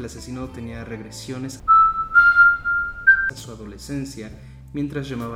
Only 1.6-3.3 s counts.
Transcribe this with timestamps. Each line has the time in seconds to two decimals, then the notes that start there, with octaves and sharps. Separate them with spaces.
1.68 E6
2.15 F6
3.07 G6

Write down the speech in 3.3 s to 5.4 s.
a su adolescencia mientras llamaba